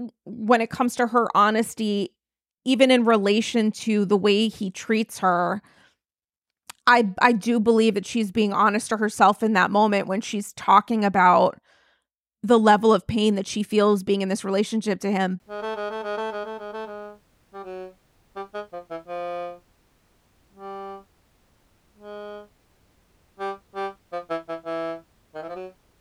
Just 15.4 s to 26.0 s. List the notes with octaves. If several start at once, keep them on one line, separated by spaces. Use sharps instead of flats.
G#3
A3
G#3
A3
G#3
A3
G#3
A3
G#3
A3
G#3
G3
F#3
G3
G#3
F3
E3
F3
G3
G#3
G3
G3
F3
E3
E3
E3
D#3
E3
F3
F#3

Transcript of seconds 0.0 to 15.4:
when it comes to her honesty, even in relation to the way he treats her, I I do believe that she's being honest to herself in that moment when she's talking about the level of pain that she feels being in this relationship to him.